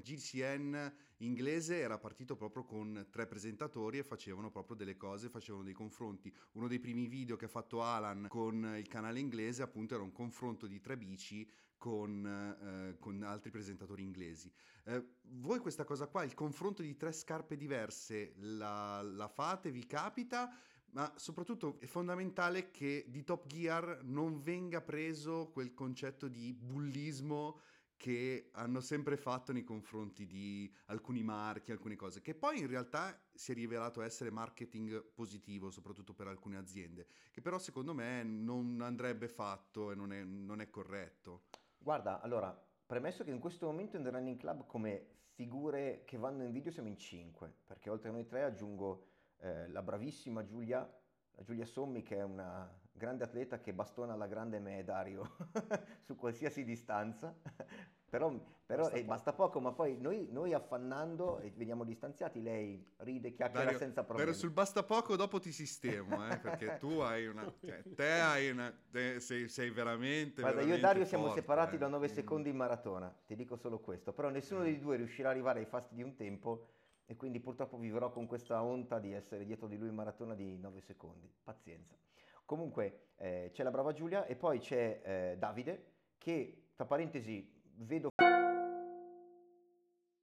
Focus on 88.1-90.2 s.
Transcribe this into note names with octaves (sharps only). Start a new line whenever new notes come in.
F4 F#5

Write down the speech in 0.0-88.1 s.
GCN inglese era partito proprio con tre presentatori e facevano proprio delle cose, facevano dei confronti. Uno dei primi video che ha fatto Alan con il canale inglese appunto era un confronto di tre bici con, eh, con altri presentatori inglesi. Eh, voi questa cosa qua, il confronto di tre scarpe diverse, la, la fate, vi capita? Ma soprattutto è fondamentale che di Top Gear non venga preso quel concetto di bullismo che hanno sempre fatto nei confronti di alcuni marchi, alcune cose, che poi in realtà si è rivelato essere marketing positivo, soprattutto per alcune aziende, che però secondo me non andrebbe fatto e non è, non è corretto. Guarda, allora, premesso che in questo momento in The Running Club come figure che vanno in video siamo in 5, perché oltre a noi tre aggiungo eh, la bravissima Giulia, Giulia Sommi che è una grande atleta che bastona alla grande me Dario su qualsiasi distanza, però, però basta, eh, poco. basta, poco. ma poi noi, noi, affannando e veniamo distanziati, lei ride, chiacchiera Dario, senza problemi. Però sul basta poco dopo ti sistemo, eh, perché tu hai una... Cioè, te hai una... Te sei, sei, veramente... Guarda, veramente io e Dario forte, siamo separati eh. da 9 secondi in maratona, ti dico solo questo, però nessuno dei due riuscirà ad arrivare ai fasti di un tempo e quindi purtroppo vivrò con questa onta di essere dietro di lui in maratona di 9 secondi. Pazienza. Comunque eh, c'è la brava Giulia e poi c'è eh, Davide che, tra parentesi, vedo